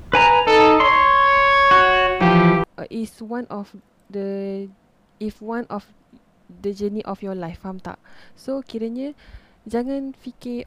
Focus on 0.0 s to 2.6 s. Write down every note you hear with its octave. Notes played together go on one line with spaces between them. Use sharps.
B4 G#5 A#5
D#4 A4
C#5 C6
F#4
E3 F3 G4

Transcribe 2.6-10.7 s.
uh, is one of the if one of the journey of your life faham tak? So kiranya jangan fikir